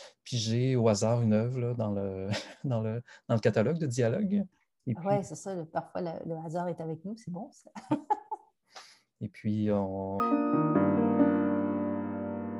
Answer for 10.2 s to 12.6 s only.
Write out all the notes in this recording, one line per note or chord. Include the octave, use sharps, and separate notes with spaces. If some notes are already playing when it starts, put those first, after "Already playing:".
Already playing: A#3 D#6
D4
D#3
G2
A#3
D4